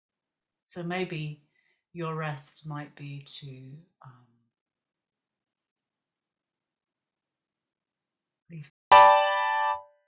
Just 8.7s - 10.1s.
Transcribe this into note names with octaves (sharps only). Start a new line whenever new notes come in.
D5 G5 A5 B5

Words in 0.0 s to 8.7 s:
So maybe your rest might be to um, leave